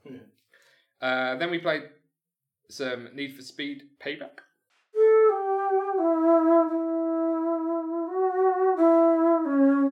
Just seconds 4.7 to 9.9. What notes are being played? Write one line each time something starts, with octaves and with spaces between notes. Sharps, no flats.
A4
G4
E4
E4
F#4
E4
C#4